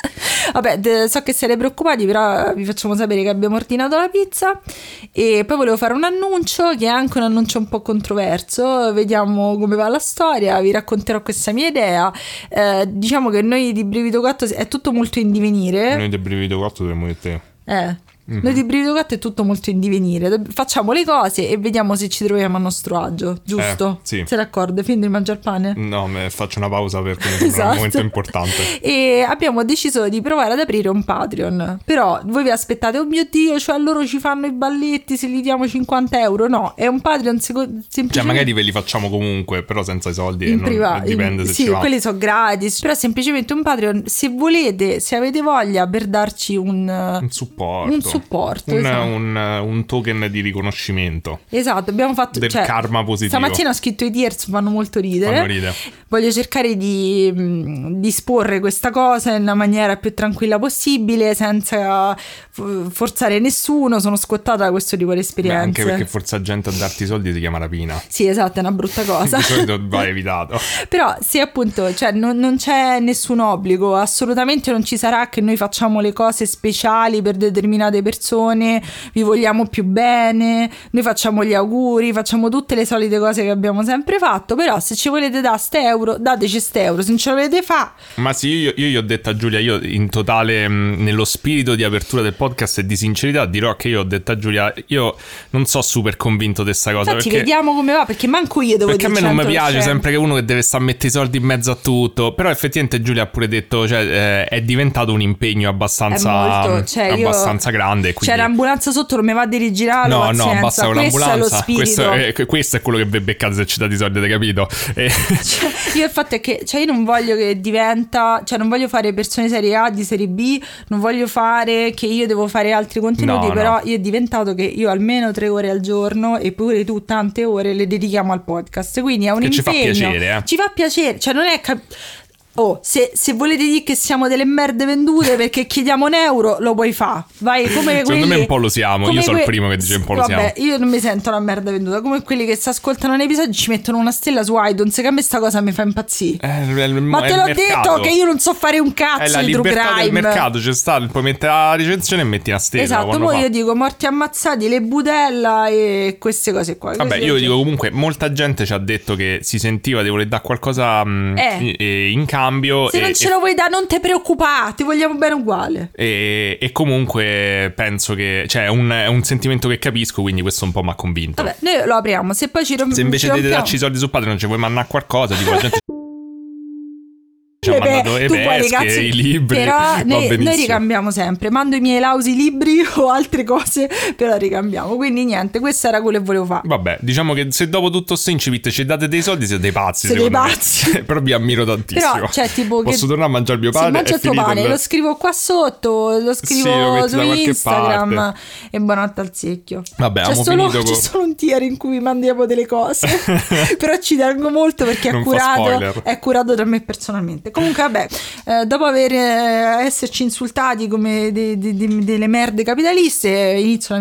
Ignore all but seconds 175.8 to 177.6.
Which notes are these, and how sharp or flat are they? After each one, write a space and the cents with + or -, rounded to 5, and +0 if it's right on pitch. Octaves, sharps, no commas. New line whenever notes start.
D4 +15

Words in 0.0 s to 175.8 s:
Vabbè, so che siete preoccupati, però vi facciamo sapere che abbiamo ordinato la pizza e poi volevo fare un annuncio che è anche un annuncio un po' controverso, vediamo come va la storia, vi racconterò questa mia idea. Eh, diciamo che noi di Brivido 4 è tutto molto in divenire. Noi del brivido 4 dovremmo dire te. Eh. Noi di Brivido 4 è tutto molto in divenire. Facciamo le cose e vediamo se ci troviamo a nostro agio, giusto? Eh, sì. Sei d'accordo? Fin di mangiare pane? No, me- faccio una pausa perché mi Esatto. un momento importante. E abbiamo deciso di provare ad aprire un Patreon. Però voi vi aspettate, oh mio dio, cioè loro ci fanno i balletti se gli diamo 50 euro. No, è un Patreon seco- semplicemente. Cioè, magari ve li facciamo comunque, però senza i soldi. e in privato, Dipende in- se sì, ci va. quelli sono gratis. Però semplicemente un Patreon. Se volete, se avete voglia per darci un, Un supporto. un supporto, Un, esatto. un- un token di riconoscimento. Esatto, abbiamo fatto Del cioè, karma positivo. Stamattina ho scritto i tiers, fanno molto ridere. Fanno ridere. Voglio cercare di mh, disporre questa cosa nella maniera più tranquilla possibile, senza forzare nessuno. Sono scottata da questo tipo di Beh, esperienze. anche perché forza gente a darti i soldi si chiama rapina. Sì, esatto, è una brutta cosa. Di solito va evitato. Però se appunto cioè, non, non c'è nessun obbligo, assolutamente non ci sarà che noi facciamo le cose speciali per determinate persone, vi vogliamo più bene, noi facciamo gli auguri, facciamo tutte le solite cose che abbiamo sempre fatto, però se ci volete dare ste euro, dateci ste euro, se non ce lo volete fa, Ma sì, io, io gli ho detto a Giulia, io in totale, mh, nello spirito di apertura del podcast e di sincerità, dirò che io ho detto a Giulia, io non so super convinto di questa cosa. infatti perché... vediamo come va, perché manco io devo Perché a me dire non mi 100%. piace sempre che uno che deve stare a mettere i soldi in mezzo a tutto. Però effettivamente Giulia ha pure detto, cioè, eh, è diventato un impegno abbastanza, molto, cioè, io- abbastanza grande. Quindi... C'è l'ambulanza sotto, non mi va di rigirare. No, no, pazienza. basta con è l'ambulanza. spirito. Questo è, questo è quello che vi beccate se ci date i soldi, avete capito? E- Cioè, io il fatto è che cioè, io non voglio che diventa, cioè non voglio fare persone serie A di serie B, non voglio fare che io devo fare altri contenuti, No, però no. io è diventato che io almeno tre ore al giorno e pure tu tante ore le dedichiamo al podcast, quindi è un Che ci fa impegno. piacere, eh. Ci fa piacere, cioè non è cap- Oh, se, se volete dire che siamo delle merde vendute perché chiediamo un euro, lo puoi fare. Vai come Secondo quelli- me un po' lo siamo. come Io sono il que- primo che dice un po' lo Vabbè, siamo. io non mi sento una merda venduta. Come quelli che si ascoltano un episodio ci mettono una stella su iTunes. Che a me sta cosa mi fa impazzire. Eh, è il- Ma è te il l'ho mercato. detto che io non so fare un È cazzo la di true libertà del mercato, c'è sta, puoi mettere la recensione e metti la stella. Esatto, poi io dico morti ammazzati, le budella e queste cose qua. Vabbè, io dico comunque, molta gente ci ha detto che si sentiva di voler dare qualcosa mh, Eh. e- in cambio. Se e, non ce lo vuoi dare, non ti preoccupare, ti vogliamo bene uguale. e- e comunque penso che. Cioè, è un, è un sentimento che capisco, quindi questo un po' mi ha convinto. Vabbè, noi lo apriamo. Se poi ci rompiamo. Se invece di darci i soldi su Patreon ci vuoi mandare qualcosa, tipo la gente